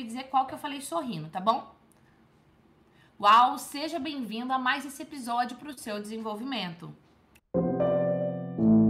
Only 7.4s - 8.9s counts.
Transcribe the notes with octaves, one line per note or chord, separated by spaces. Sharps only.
C3 F3 B3 C5
D5
A2 E3 A3